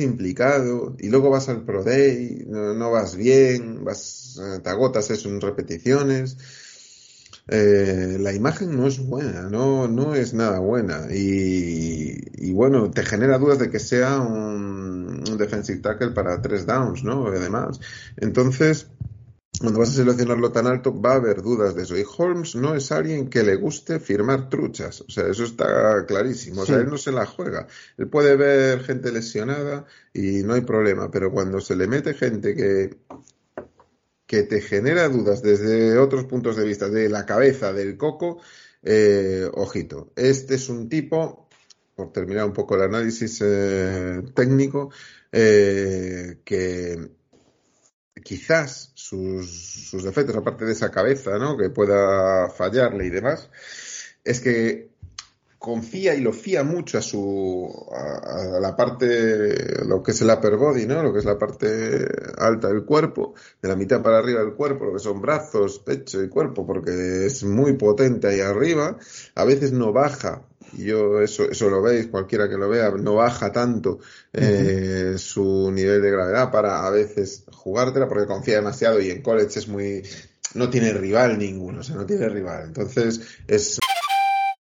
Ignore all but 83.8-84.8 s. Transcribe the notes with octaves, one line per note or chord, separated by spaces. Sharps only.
C6
G5
F5
D6
G5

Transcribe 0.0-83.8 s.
implicado y luego vas al Pro Day, no, vas bien, vas, eh, te agotas eso en repeticiones. Eh, la imagen no es buena, no, no es nada buena y, bueno, te genera dudas de que sea un, un defensive tackle para tres downs, ¿no? Además, entonces, cuando vas a seleccionarlo tan alto, va a haber dudas de eso. Y Holmes no es alguien que le guste firmar truchas. O sea, eso está clarísimo. O sea, él no se la juega. Él puede ver gente lesionada y no hay problema. Pero cuando se le mete gente que, que te genera dudas desde otros puntos de vista, de la cabeza, del coco, eh, ojito. Este es un tipo, por terminar un poco el análisis eh, técnico, eh, que quizás sus, sus, defectos, aparte de esa cabeza, ¿no? Que pueda fallarle y demás, es que confía y lo fía mucho a su a, la parte lo que es el upper body, ¿no? Lo que es la parte alta del cuerpo, de la mitad para arriba del cuerpo, lo que son brazos, pecho y cuerpo, porque es muy potente ahí arriba, a veces no baja y yo eso, eso lo veis, cualquiera que lo vea, no baja tanto eh, su nivel de gravedad para a veces jugártela porque confía demasiado y en college es muy no tiene rival ninguno, o sea, no tiene rival. Entonces es